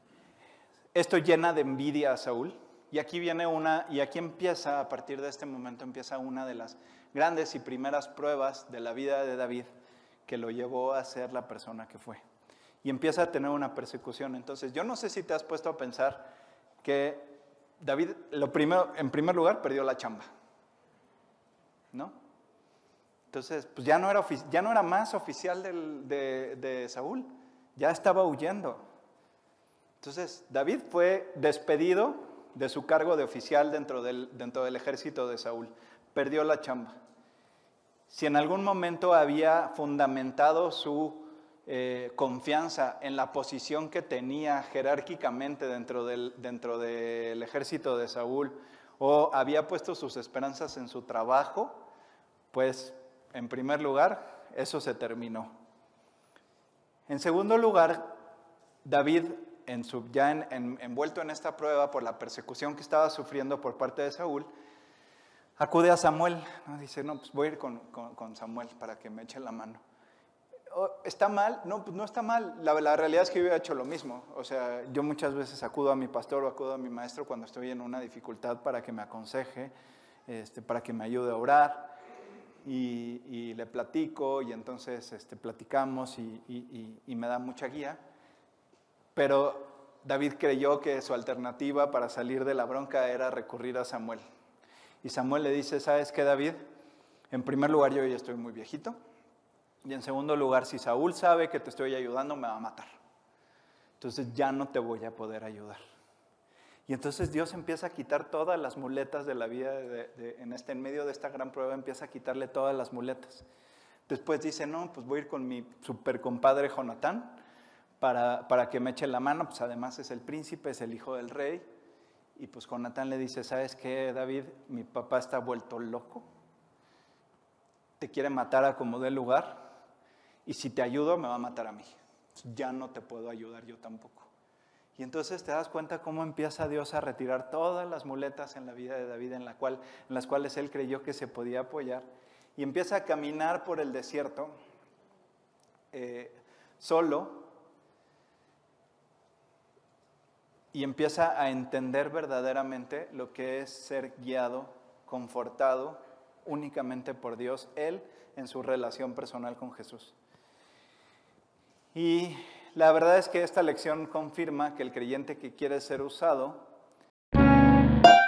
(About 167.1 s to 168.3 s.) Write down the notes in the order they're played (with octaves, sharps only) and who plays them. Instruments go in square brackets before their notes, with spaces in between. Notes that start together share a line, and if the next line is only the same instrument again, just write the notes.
[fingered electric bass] D2 B2 [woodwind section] C#4
[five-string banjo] F5 [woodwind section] G5